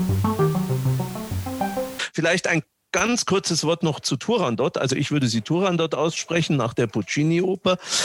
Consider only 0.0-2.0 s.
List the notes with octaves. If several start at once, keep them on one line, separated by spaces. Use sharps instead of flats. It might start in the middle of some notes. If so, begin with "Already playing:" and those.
Already playing: F#3
G2
A3
D#3 G4
F#3
C3
C3
F#3
A3
F#2
C4
G3 G5
C4